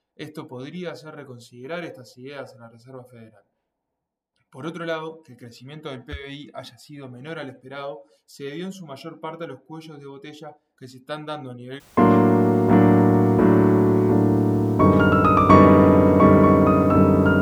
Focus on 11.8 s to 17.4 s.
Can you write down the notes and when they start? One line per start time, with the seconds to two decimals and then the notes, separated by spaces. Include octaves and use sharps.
11.97 A2 F#3 A#3 D4 C6
12.68 A2 F#3 A#3 D4
13.39 A2 F#3 A#3 D4
14.09 A2 F#3 A#3 D4
14.79 F#2 D3 G3 B3 D#4 C#6
15.00 F6
15.12 E6
15.25 D#6
15.37 D6
15.49 F#2 D3 G3 B3 D#4 C#6
16.20 F#2 D3 G3 B3 D#4 C#6
16.43 C#6
16.67 D#6
16.90 F#2 D3 G3 B3 D#4 E6
17.26 F6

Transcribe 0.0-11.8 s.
Esto podría hacer reconsiderar estas ideas en la Reserva Federal. Por otro lado, que el crecimiento del PBI haya sido menor al esperado se debió en su mayor parte a los cuellos de botella que se están dando a nivel